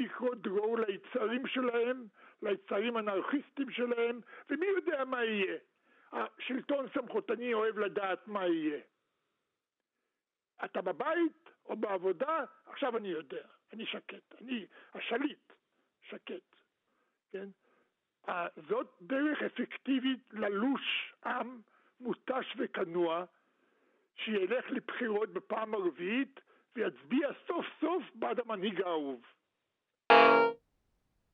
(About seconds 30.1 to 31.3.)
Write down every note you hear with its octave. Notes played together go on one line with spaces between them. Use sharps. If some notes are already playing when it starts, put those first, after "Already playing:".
Already playing: C#3 E3 A#3 C#4 A#4